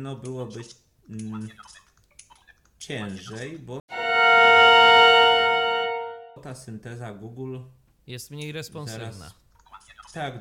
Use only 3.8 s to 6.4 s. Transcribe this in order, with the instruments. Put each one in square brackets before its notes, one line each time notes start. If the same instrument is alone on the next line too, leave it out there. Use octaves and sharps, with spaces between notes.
[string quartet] A#4 F5 F#5 A#5